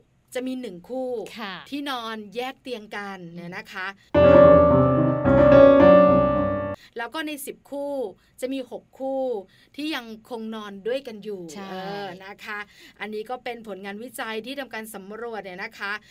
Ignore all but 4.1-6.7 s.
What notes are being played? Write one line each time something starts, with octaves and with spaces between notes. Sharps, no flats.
F1 D4
C#4
D4
E2
C3
D#3
C2 C#4
D4
B2 C#4
F#3 D4
C2
G2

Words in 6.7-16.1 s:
แล้วก็ในสิบคู่จะมีหกคู่ที่ยังคงนอนด้วยกันอยู่เออนะคะอันนี้ก็เป็นผลงานวิจัยที่ทำการสำรวจเนี่ยนะคะ